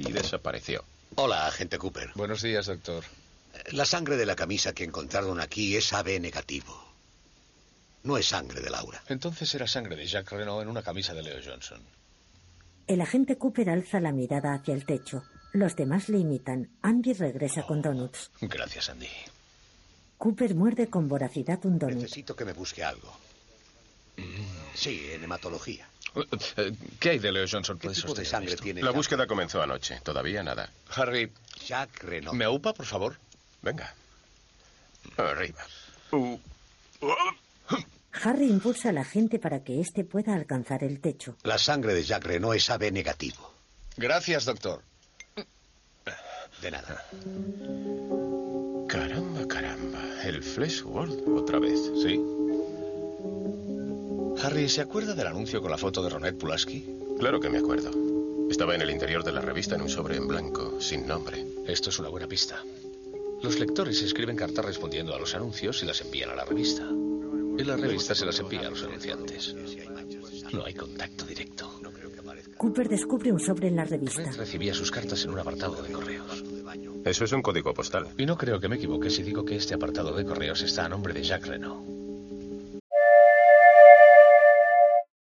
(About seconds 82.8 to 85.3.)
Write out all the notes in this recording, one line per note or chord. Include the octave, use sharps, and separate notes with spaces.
D5 F5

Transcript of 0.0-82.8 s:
y desapareció. Hola, agente Cooper. Buenos días, doctor. La sangre de la camisa que encontraron aquí es AB negativo. No es sangre de Laura. Entonces era sangre de Jack Renault en una camisa de Leo Johnson. El agente Cooper alza la mirada hacia el techo. Los demás le imitan. Andy regresa con donuts. Gracias, Andy. Cooper muerde con voracidad un donut. Necesito que me busque algo. Sí, en hematología. Eh, ¿Qué hay de Leo Johnson? ¿Qué ¿Puedes tipo de sangre tiene La Jack? búsqueda comenzó anoche. Todavía nada. Harry, Jack Renault. ¿me aupa, por favor? Venga. Arriba. Uh. Harry impulsa al agente para que éste pueda alcanzar el techo. La sangre de Jack Renault es AB negativo. Gracias, doctor. De nada. Caramba, caramba. El Flesh World otra vez. Sí. Harry, ¿se acuerda del anuncio con la foto de Ronette Pulaski? Claro que me acuerdo. Estaba en el interior de la revista en un sobre en blanco, sin nombre. Esto es una buena pista. Los lectores escriben cartas respondiendo a los anuncios y las envían a la revista. Y la revista se las envía a los anunciantes. No hay contacto directo. Cooper descubre un sobre en la revista. Red recibía sus cartas en un apartado de correos. Eso es un código postal. Y no creo que me equivoque si digo que este apartado de correos está a nombre de Jack Renault.